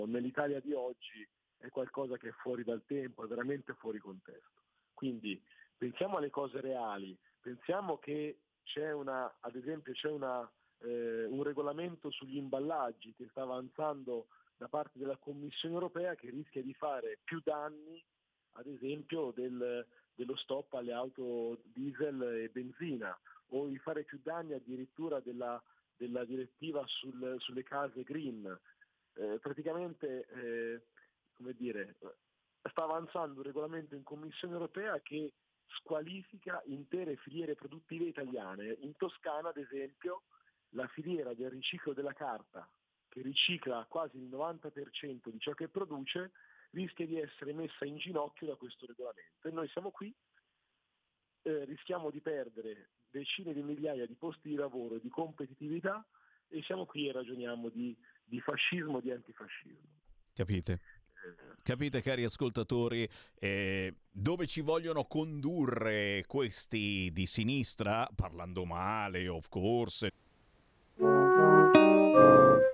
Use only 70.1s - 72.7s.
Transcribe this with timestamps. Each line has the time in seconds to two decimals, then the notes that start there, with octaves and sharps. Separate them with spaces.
70.99 C#3 A3 F#4
71.35 D#3 G3
71.75 G3 D#4 G4
72.14 B1 A2 C#3 C5 D6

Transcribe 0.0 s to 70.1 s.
nell'Italia di oggi è qualcosa che è fuori dal tempo, è veramente fuori contesto. Quindi pensiamo alle cose reali, pensiamo che c'è una, ad esempio c'è una, eh, un regolamento sugli imballaggi che sta avanzando da parte della Commissione europea che rischia di fare più danni, ad esempio, del, dello stop alle auto diesel e benzina o di fare più danni addirittura della, della direttiva sul, sulle case green. Eh, praticamente, eh, come dire, sta avanzando un regolamento in Commissione europea che squalifica intere filiere produttive italiane. In Toscana, ad esempio, la filiera del riciclo della carta che ricicla quasi il 90% di ciò che produce, rischia di essere messa in ginocchio da questo regolamento. E noi siamo qui, eh, rischiamo di perdere decine di migliaia di posti di lavoro e di competitività e siamo qui e ragioniamo di, di fascismo, di antifascismo. Capite? Capite cari ascoltatori eh, dove ci vogliono condurre questi di sinistra, parlando male of course